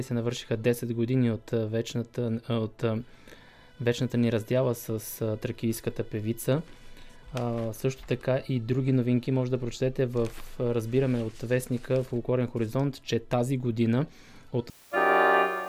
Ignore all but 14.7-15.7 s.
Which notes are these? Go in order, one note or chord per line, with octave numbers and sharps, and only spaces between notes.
F#2 D#4 F4 G4 D5